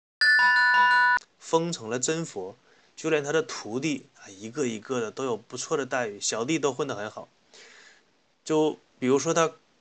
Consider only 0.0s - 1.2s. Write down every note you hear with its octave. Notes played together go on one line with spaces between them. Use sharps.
F#6 A6
B5
F#6
B5
F#6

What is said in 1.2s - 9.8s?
封成了真佛，就连他的徒弟啊，一个一个的都有不错的待遇，小弟都混得很好。就比如说他